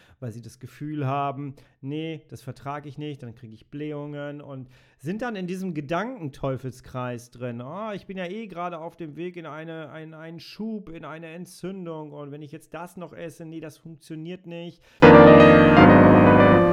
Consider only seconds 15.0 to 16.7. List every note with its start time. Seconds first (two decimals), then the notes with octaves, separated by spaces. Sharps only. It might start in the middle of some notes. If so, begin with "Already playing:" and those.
15.02 F2 D#3 A#3 D4 B4
15.14 D5
15.27 D#5
15.40 D#5
15.77 G#1 G#2 F#3 B3 D4 F5
15.89 D#5
16.15 D#5
16.27 B4
16.40 D5
16.52 F3